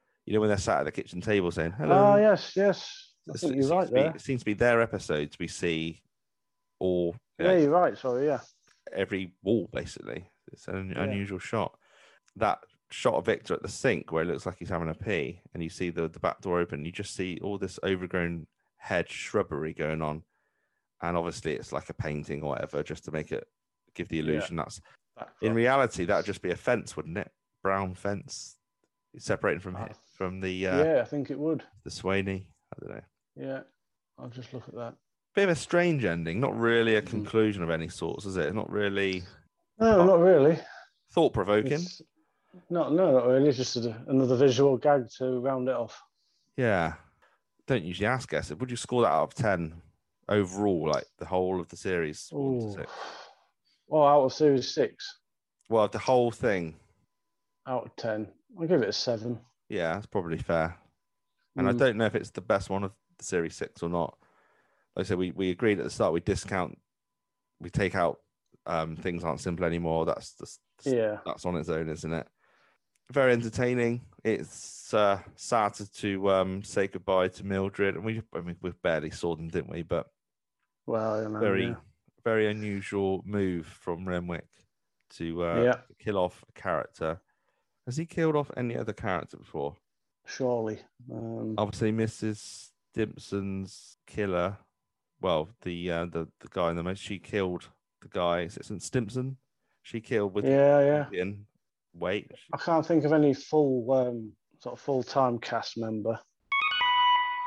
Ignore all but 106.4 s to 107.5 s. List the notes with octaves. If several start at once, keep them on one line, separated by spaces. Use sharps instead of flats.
C#6
D#6
F#6
B5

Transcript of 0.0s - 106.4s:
you know when they're sat at the kitchen table saying hello. Oh, yes, yes. I think you're right to be- it seems to be their episodes. We see all Yeah, you're right. Sorry, yeah. every wall basically. It's an Yeah. unusual shot. That shot of Victor at the sink where it looks like he's having a pee, and you see the the back door open. You just see all this overgrown hedge shrubbery going on, and obviously it's like a painting or whatever, just to make it give the Yeah. illusion that's in reality that'd just be a fence, wouldn't it? Brown fence separating from from the uh, Ah. yeah, I think it would. the Swainey. I don't know. Yeah, I'll just look at that. Bit of a strange ending. Not really a conclusion of any sorts, is it? Not really No, not really. thought provoking. It's- No, no, not really. It's just a, another visual gag to round it off. Yeah. Don't usually ask us. Would you score that out of 10 overall, like the whole of the series? Ooh. Well, out of series six, Well, the whole thing. out of ten, I'll give it a seven. Yeah, that's probably fair. And I Mm. don't know if it's the best one of the series six or not. Like I said, we, we agreed at the start, we discount, we take out um, things aren't simple anymore. That's just, Yeah. that's on its own, isn't it? Very entertaining. It's uh, sad to, um, say goodbye to Mildred, and we I mean, we barely saw them, didn't we? But Well, I know, very yeah. very unusual move from Renwick to uh, Yeah. kill off a character. Has he killed off any other character before? surely. Um, Obviously, Mrs. Stimpson's killer. Well, the uh, the the guy in the most she killed the guy. Is it St. Stimpson? She killed with Yeah, yeah. In wait, I can't think of any full um, sort of full time cast member.